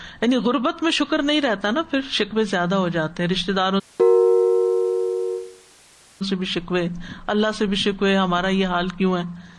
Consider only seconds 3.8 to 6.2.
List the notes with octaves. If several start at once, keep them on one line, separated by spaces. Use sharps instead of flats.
F#4 A#4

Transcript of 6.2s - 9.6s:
سے بھی شکوے، اللہ سے بھی شکوے، ہمارا یہ حال کیوں ہے؟